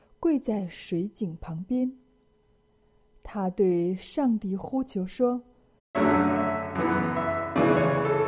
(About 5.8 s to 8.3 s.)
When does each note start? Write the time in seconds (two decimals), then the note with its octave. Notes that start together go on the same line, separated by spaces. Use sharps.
5.95 F#2 D3 F#3 A3 C#4 E5
6.36 E5
6.75 F#2 E3 B3
7.16 E5
7.56 C#3 E3 G#3 D5
7.77 C#5
8.05 A4